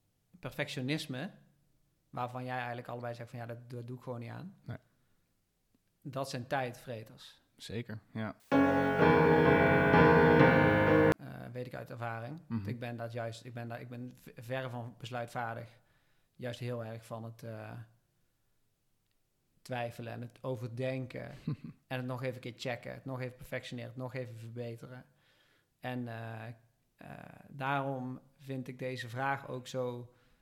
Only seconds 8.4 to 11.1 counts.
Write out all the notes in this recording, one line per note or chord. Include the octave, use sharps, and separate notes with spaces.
F#1 C#4
E2 D#3
F#1
E2 D#3
G#1
D#3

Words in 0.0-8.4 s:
perfectionisme, waarvan jij eigenlijk allebei zegt van ja, dat, dat doe ik gewoon niet aan. Nee. Dat zijn tijdvreters, Zeker, ja.